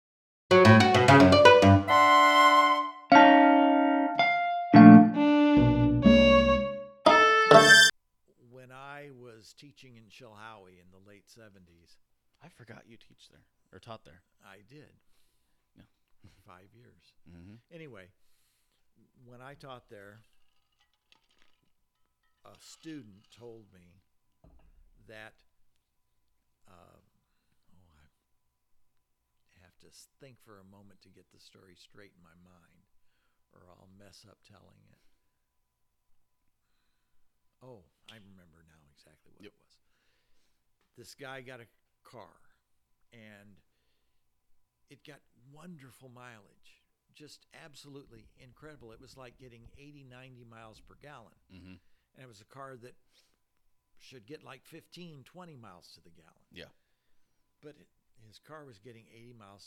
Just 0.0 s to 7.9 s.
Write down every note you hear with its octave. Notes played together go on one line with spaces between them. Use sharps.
F#3
A2
F#4
B2
C#3
F#2
D5
B4
G2
D4 E5 F#5 C6
C#4 D#4 F5 A5
F5
A#2 F3 A3 D4 F5
D4
A#1 B2
C2 G#3 A#3 C#5
D#4 A4
D3 A3 G6 A6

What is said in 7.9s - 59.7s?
When I was teaching in Chilhowie in the late 70s, I forgot you teach there or taught there. I did. Yeah. Five years. hmm Anyway, when I taught there, a student told me that, uh, have to think for a moment to get the story straight in my mind, or I'll mess up telling it. Oh, I remember now exactly what Yep. it was. This guy got a car, and it got wonderful mileage just absolutely incredible it was like getting 80 90 miles per gallon hmm and it was a car that should get like 15 20 miles to the gallon Yeah. but it, his car was getting 80 miles